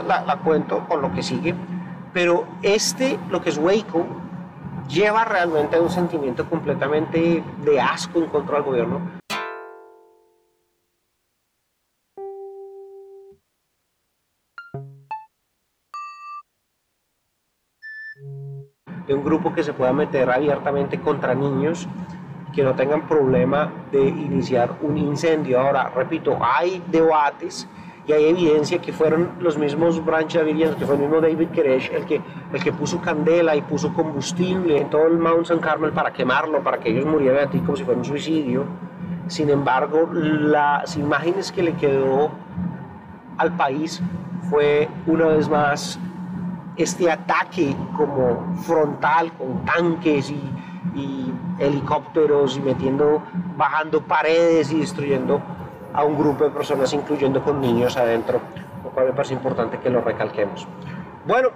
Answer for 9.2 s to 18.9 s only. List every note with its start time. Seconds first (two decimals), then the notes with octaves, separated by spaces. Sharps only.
9.30 F4 G4 A4 B4 D#5 E5
12.18 G4
14.58 F6
14.74 C#3
15.11 A5
15.94 D6
17.82 A6
18.18 C#3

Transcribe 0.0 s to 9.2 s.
la, la cuento con lo que sigue. Pero este, lo que es Waco, lleva realmente a un sentimiento completamente de asco en contra del gobierno,